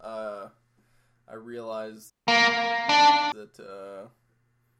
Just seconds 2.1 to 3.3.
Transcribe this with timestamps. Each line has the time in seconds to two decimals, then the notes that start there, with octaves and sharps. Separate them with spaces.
2.28 A#3
2.89 D4